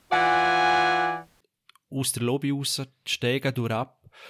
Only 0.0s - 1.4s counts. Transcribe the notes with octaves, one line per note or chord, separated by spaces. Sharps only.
E3 F4 D5 F#5 G#5